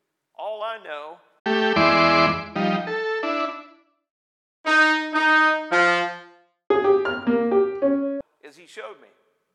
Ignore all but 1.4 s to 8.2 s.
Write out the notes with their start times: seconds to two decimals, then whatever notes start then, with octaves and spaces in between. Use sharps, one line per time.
1.46 A3 G4
1.76 E2 G#3 E4 D5 C6 D6
2.56 F3 G3 D#4
2.87 A4
3.23 D4 E4
4.66 D#4
5.13 D#4
5.71 F3
6.70 G#4
6.84 G4
7.05 F6
7.27 A#3
7.51 G4
7.82 C#4